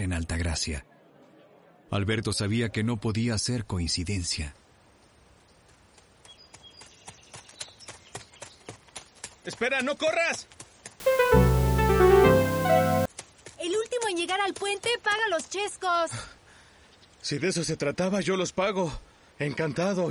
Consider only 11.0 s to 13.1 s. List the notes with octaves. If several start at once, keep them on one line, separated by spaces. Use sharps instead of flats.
C5
B4
C2 C3 F#3 A4
A4
G4
F#4
G4
G2 E3 A3 C4 C5
F#5
E5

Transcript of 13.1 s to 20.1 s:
El último en llegar al puente paga los chescos. Si de eso se trataba, yo los pago. Encantado,